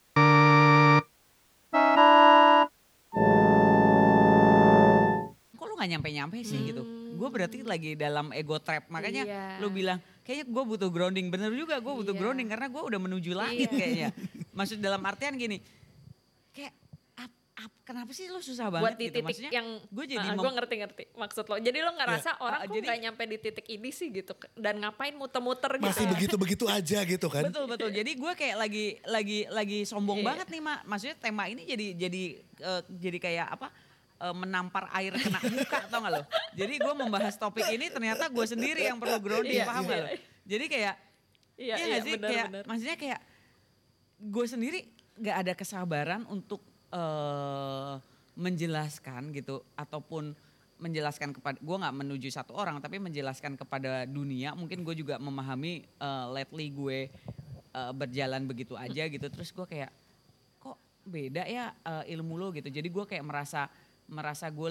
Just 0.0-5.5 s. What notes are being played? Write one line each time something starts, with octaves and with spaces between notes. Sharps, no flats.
D3 A#4 D6
C#4 D#4 E5 E6
D4 E4 A#5
A1 C#3 F#3 G#3 A5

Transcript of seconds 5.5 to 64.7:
kok lu nggak nyampe nyampe sih gitu gue berarti lagi dalam ego trap makanya Hmm. Iya. lu bilang kayaknya gue butuh grounding bener juga gue butuh Iya. grounding karena gue udah menuju langit Iya. kayaknya maksud dalam artian gini kayak kenapa sih lu susah banget buat di gitu titik maksudnya yang gue jadi gue mem- ngerti-ngerti maksud lo jadi lo ngerasa orang Ah, kok jadi- nggak nyampe di titik ini sih gitu dan ngapain muter-muter gitu Masih ya. begitu-begitu aja gitu kan. Betul betul. Jadi gue kayak lagi lagi lagi sombong Iya. banget nih mak. Maksudnya tema ini jadi jadi eh, jadi kayak apa? eh, menampar air kena muka tau gak lo? Jadi gue membahas topik ini ternyata gue sendiri yang perlu grounding Iya, paham iya. gak lo? Jadi kayak Iya, iya iya, gak sih benar, kayak benar. maksudnya kayak gue sendiri gak ada kesabaran untuk eh menjelaskan gitu ataupun menjelaskan kepada gue nggak menuju satu orang tapi menjelaskan kepada dunia mungkin gue juga memahami eh, lately gue eh, berjalan begitu aja gitu. Terus gue kayak kok beda ya eh, ilmu lo? Gitu. Jadi gue kayak merasa merasa gue